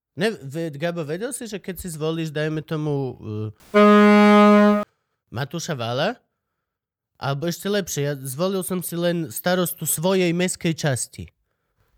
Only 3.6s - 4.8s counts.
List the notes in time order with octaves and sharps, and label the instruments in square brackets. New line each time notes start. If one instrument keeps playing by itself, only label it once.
[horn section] G#3